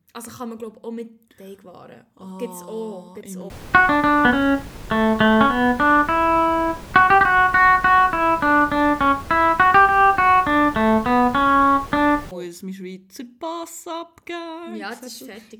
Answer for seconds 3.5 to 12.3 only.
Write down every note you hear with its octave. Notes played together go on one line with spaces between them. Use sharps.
F#4
D4
D4
B3
C#4
A3
A3
C#4
B3
D4
E4
F#4
G4
G4
F#4
F#4
F#4
E4
D4
D4
C#4
E4
F#4
G4
G4
F#4
D4
A3
B3
C#4
D4